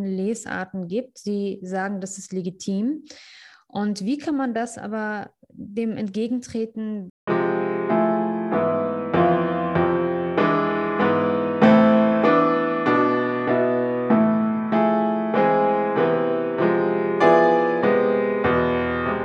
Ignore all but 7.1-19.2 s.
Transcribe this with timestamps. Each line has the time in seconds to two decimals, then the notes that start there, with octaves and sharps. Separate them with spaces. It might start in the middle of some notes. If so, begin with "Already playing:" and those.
7.27 C3 F3 G#3
7.89 F3 A3 E4 G#4
8.51 G#2 E3 B3 E4
9.14 F2 E3 B3 F4
9.75 F2 C3 F3
10.38 E3 G#3 D4
10.99 G#2 E3 B3
11.62 A2 E3 A3 C4
12.24 E3 B3 D4
12.86 B2 B3 D4
13.47 B2 B3 E4
14.10 A2 E3 A3 E4
14.71 F3 A3 E4 G#4
15.34 E3 G#3 C4 G#4
15.96 C3 E3 B3
16.58 C3 F3 G#3
17.20 F3 B3 E4 G#4 D5
17.82 C3 G#3 B3
18.44 E2 B2 B3
19.06 C3 G#3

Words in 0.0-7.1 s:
Lesarten gibt. Sie sagen, das ist legitim. Und wie kann man das aber dem entgegentreten,